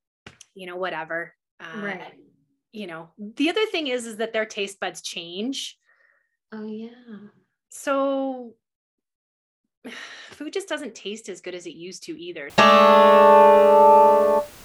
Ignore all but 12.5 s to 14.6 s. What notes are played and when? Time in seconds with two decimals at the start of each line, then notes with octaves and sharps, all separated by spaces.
12.58 G#3 A3 D4